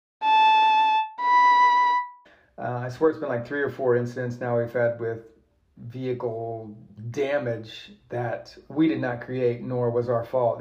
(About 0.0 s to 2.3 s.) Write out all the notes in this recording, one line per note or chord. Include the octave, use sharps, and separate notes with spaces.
A5
B5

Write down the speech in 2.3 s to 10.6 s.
uh, I swear it's been like three or four incidents now we've had with vehicle damage that we did not create nor was our fault.